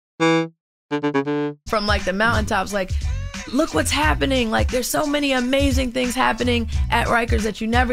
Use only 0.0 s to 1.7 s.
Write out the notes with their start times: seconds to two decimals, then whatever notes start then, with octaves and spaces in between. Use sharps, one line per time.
0.20 E3
0.91 D3
1.03 D3
1.14 C#3
1.26 D3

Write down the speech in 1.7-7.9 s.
from like the mountaintops like look what's happening like there's so many amazing things happening at Rikers that you never